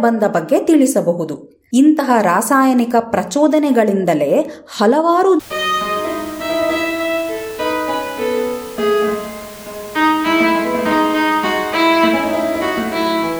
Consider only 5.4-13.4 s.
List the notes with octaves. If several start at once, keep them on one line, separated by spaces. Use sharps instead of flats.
F#3 D#5
G#3
D#4
E4
D#4
D#4 E5
E4
D#4
E4 E5
E5
A4
D#4 B4
C#4 B4
B3 A4
A3 G#4
A3
G#3
G#3
D#4
G#3 E4
A3
G#3
B3
A3
G#3 D#4
D#4
G#3 F#4
E4
A3
C#4
D#4
E4
E4
D#4 F#4
A3
F#3 E4
E3